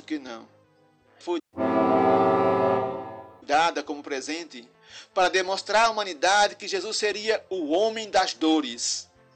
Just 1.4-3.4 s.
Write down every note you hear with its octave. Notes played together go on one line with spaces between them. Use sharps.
F#2 A2 C3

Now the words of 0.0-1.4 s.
que não. Foi